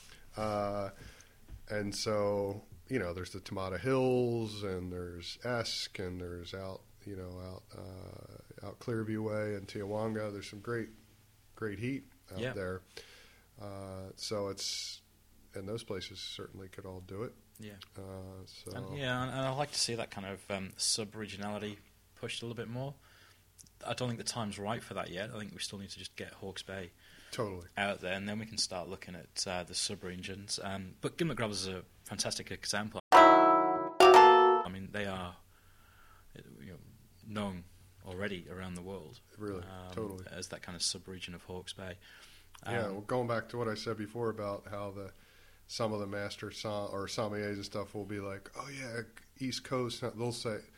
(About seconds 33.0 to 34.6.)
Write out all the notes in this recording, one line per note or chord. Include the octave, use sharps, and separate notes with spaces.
D#3 F#3 E4 F#5 B5 E6
C3 F#4 G4 F5
A#3 B3 A4